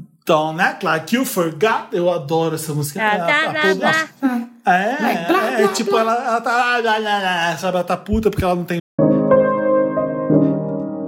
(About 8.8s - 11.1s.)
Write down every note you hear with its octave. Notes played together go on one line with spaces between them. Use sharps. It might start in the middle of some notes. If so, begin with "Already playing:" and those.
D#3 G#3 C4 D#4 C#5
C5
D#5
D#3 G3 C#4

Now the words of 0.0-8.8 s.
Don't act like you forgot. Eu adoro essa música. Ah, É, tá, a- blá, a- blá. É, é, é, tipo, ela, ela tá, sabe, ela tá puta porque ela não tem